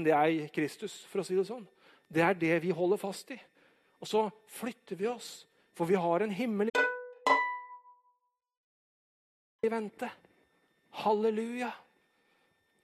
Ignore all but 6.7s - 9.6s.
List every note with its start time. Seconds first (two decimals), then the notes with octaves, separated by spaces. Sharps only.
6.75 B4
7.27 B5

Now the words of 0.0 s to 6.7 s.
det er Kristus. for å si Det sånn. Det er det vi holder fast i. Og så flytter vi oss, for vi har en himmel